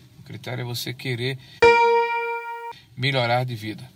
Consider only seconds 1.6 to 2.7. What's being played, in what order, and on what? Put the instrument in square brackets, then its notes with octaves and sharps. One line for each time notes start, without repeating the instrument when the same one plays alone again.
[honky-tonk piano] A#4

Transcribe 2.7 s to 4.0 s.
melhorar de vida.